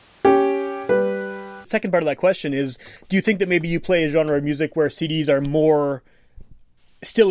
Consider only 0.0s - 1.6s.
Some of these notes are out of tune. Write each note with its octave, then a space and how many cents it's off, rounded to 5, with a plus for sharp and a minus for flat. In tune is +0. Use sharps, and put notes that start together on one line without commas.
C#4 +5 G4 +0
G3 +0 B4 +0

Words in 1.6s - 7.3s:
second part of that question is, do you think that maybe you play a genre of music where CDs are more still